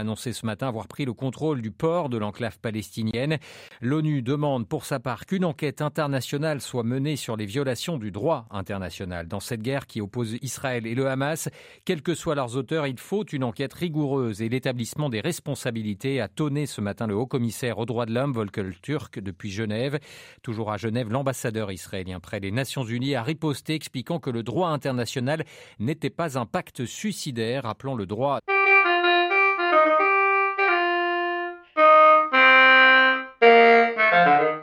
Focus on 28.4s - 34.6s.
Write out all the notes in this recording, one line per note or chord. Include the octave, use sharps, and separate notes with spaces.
G4
G4
F4
F4
G4
F4
D#4
D#4
G4
G4
F4
D#4
C4
A#3
A3
F3
D3
D#3